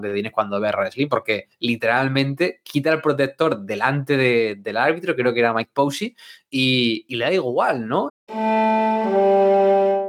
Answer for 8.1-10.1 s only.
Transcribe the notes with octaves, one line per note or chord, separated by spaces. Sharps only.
A3
G3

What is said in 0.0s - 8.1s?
Que tienes cuando ves wrestling, porque literalmente quita el protector delante del árbitro, creo que era Mike Posey, y, le da igual, ¿no?